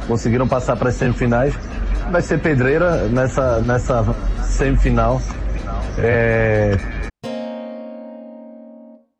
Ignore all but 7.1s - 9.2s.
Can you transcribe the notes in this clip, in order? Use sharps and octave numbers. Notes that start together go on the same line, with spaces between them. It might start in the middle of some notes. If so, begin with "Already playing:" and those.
A#3 C4 C#4 D#4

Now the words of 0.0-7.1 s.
conseguiram passar para as semifinais. Vai ser pedreira nessa, nessa semifinal. É,